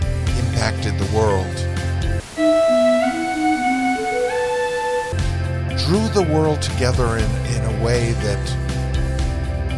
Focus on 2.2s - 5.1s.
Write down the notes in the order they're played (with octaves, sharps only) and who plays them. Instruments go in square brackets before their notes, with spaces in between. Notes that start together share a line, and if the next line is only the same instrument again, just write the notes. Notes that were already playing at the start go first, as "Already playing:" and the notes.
[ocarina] D#4 [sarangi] E5
[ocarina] B3
[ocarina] C4 [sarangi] F#5
[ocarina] E4
D#4
B3
C4
A4
B4
[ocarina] B4 [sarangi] A5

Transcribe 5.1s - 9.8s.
drew the world together in, in a way that